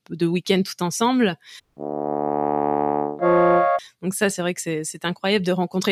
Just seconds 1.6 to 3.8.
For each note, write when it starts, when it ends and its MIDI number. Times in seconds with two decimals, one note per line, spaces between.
1.79 3.16 38
3.21 3.57 53
3.21 3.76 73
3.21 3.76 75
3.21 3.76 77